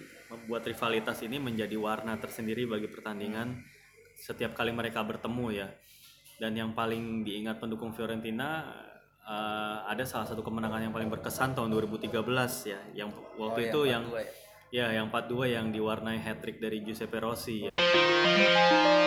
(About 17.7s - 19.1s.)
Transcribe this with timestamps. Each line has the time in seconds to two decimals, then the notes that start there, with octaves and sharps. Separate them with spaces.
17.78 F3 C5
17.94 D#3 F4
18.09 F4
18.24 F3 D#5
18.35 G3 C5
18.46 F3
18.55 G#5
18.71 D#4
18.85 D5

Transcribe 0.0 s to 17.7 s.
membuat rivalitas ini menjadi warna tersendiri bagi pertandingan setiap kali mereka bertemu ya. Dan yang paling diingat pendukung Fiorentina uh, ada salah satu kemenangan yang paling berkesan tahun 2013 ya yang waktu itu yang ya yang 4-2 yang diwarnai hat trick dari Giuseppe Rossi ya.